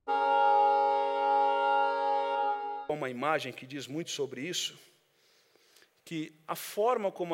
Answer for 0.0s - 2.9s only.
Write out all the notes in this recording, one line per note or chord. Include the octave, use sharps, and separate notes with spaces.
C#4 G#4 A#4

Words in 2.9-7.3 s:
uma imagem que diz muito sobre isso, que a forma como